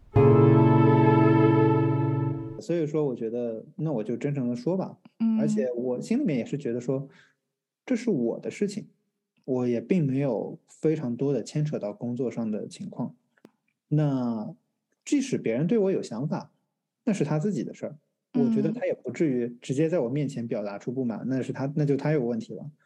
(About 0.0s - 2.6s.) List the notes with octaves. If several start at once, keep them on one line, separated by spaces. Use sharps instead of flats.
A#2 C#3 E4 G#4 A4